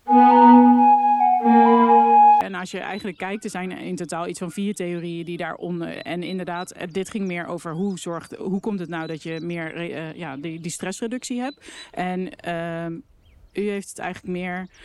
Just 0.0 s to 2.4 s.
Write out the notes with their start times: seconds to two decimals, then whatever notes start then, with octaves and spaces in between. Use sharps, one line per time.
0.08 B3 G#5
0.31 A#5
0.53 G#5
0.76 G#5
0.98 G#5
1.20 F#5
1.43 A#3 G#5
1.65 B5
1.88 G#5